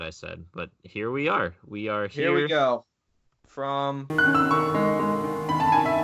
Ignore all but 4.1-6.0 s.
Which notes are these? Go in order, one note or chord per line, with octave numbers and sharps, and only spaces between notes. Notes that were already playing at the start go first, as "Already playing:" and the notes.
Already playing: D#3
F#6
C#4
E6
D#3 C#6
G#3
G#3
D#3
D#3 B5
A5
D#3 G#5
E5